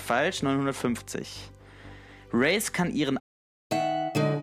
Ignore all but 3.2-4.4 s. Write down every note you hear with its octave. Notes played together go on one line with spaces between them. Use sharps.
D#3 E5 F#5
D3 F#3 G#3 D#4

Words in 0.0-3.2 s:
falsch, 950. Race kann ihren